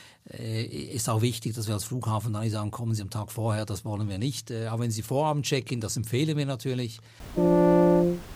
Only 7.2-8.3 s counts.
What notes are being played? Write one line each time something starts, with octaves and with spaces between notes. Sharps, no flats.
F3 D4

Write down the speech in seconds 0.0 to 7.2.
äh, ist auch wichtig, dass wir als Flughafen dann nicht sagen, kommen Sie am Tag vorher, das wollen wir nicht. Äh, aber wenn Sie vorhaben checken, das empfehlen wir natürlich.